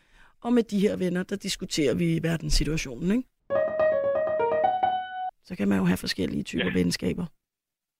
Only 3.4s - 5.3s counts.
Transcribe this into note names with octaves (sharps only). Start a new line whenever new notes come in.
C#5
D#5
D#5
D#5
C#5
C#5
D#5
D#5
A#4
D#5
F#5
F#5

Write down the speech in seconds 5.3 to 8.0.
Så kan man jo have forskellige typer ja. Ja. venskaber.